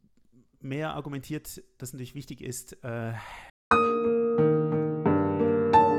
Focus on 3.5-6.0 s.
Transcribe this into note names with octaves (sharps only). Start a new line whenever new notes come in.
A#3 D#6
A#3
D#3
D#3
G2
A#3
A5